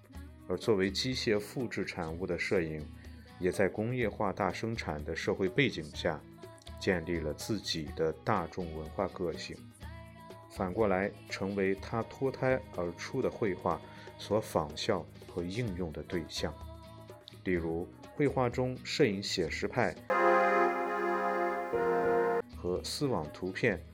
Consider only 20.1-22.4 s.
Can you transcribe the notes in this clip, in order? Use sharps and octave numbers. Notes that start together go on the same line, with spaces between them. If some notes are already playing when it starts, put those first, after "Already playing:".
Already playing: G3 C4 F4 G#4 C5
G3 C4 F4 G#4
F3 G#3 C4 F4 A#4
A#4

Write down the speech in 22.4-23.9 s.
和丝网图片